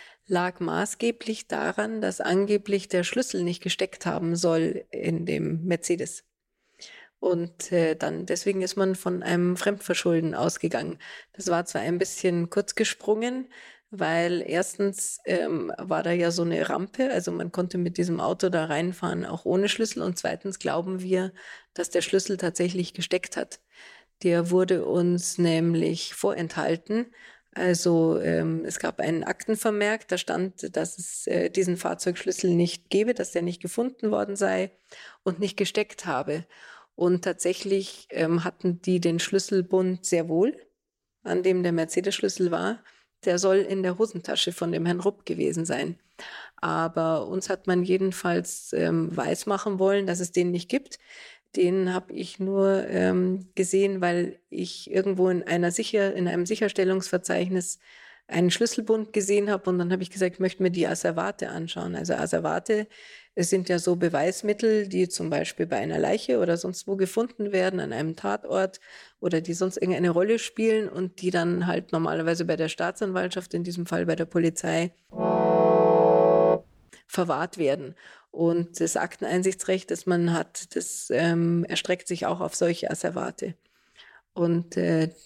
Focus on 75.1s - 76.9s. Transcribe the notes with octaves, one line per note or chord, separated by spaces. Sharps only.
E3 F#3 A3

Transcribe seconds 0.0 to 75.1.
lag maßgeblich daran, dass angeblich der Schlüssel nicht gesteckt haben soll in dem Mercedes. Und äh, dann deswegen ist man von einem Fremdverschulden ausgegangen. Das war zwar ein bisschen kurz gesprungen, weil erstens ähm, war da ja so eine Rampe, also man konnte mit diesem Auto da reinfahren, auch ohne Schlüssel. Und zweitens glauben wir, dass der Schlüssel tatsächlich gesteckt hat. Der wurde uns nämlich vorenthalten also ähm, es gab einen Aktenvermerk, da stand, dass es äh, diesen Fahrzeugschlüssel nicht gebe, dass der nicht gefunden worden sei und nicht gesteckt habe. Und tatsächlich ähm, hatten die den Schlüsselbund sehr wohl, an dem der Mercedes-Schlüssel war. Der soll in der Hosentasche von dem Herrn Rupp gewesen sein. Aber uns hat man jedenfalls ähm, weismachen wollen, dass es den nicht gibt den habe ich nur ähm, gesehen, weil ich irgendwo in einer sicher in einem Sicherstellungsverzeichnis einen Schlüsselbund gesehen habe und dann habe ich gesagt, ich möchte mir die Asservate anschauen. Also Asservate es sind ja so Beweismittel, die zum Beispiel bei einer Leiche oder sonst wo gefunden werden, an einem Tatort oder die sonst irgendeine Rolle spielen und die dann halt normalerweise bei der Staatsanwaltschaft, in diesem Fall bei der Polizei,